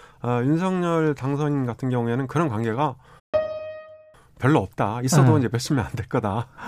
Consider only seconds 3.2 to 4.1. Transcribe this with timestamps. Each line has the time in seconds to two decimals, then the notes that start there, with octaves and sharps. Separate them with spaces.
3.34 D#5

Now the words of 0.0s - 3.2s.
예. 어, 윤석열 당선인 같은 경우에는 그런 관계가